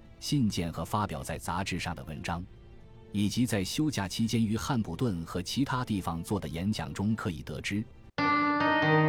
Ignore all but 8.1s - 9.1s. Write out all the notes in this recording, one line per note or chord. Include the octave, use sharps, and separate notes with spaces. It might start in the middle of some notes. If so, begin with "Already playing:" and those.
D4
D#4
D#3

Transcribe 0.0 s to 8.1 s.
信件和发表在杂志上的文章，以及在休假期间于汉普顿和其他地方做的演讲中可以得知，